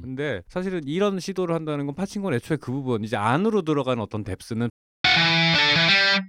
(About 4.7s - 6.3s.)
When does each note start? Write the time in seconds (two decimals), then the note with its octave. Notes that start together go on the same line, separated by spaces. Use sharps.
5.05 F4 F#5
5.16 E3
5.55 D4 A4
5.76 E3
5.88 G3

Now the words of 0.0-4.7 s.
근데 사실은 이런 시도를 한다는 건 파친코는 애초에 그 부분 이제 안으로 들어가는 어떤 뎁스는